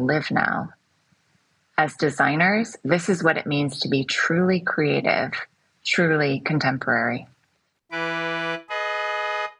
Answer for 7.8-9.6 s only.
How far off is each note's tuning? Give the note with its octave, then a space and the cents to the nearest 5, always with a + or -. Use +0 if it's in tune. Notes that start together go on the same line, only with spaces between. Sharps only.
E3 +10 B4 +0 D6 -10
G#4 +25 B4 +0 D#5 +0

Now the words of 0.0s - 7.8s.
live now as designers, this is what it means to be truly creative, truly contemporary.